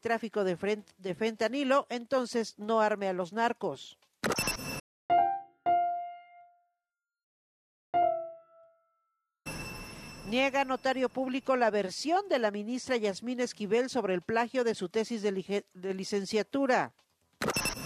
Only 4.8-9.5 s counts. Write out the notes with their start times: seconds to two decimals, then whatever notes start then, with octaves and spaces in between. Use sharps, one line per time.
5.10 F5
5.18 G5
5.66 F5
7.94 F5
8.02 E5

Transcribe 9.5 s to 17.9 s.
Niega notario público la versión de la ministra Yasmín Esquivel sobre el plagio de su tesis de, de, licenciatura.